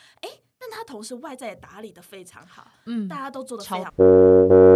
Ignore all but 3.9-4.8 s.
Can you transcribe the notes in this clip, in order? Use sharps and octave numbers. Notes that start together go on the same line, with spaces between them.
F#2
F#2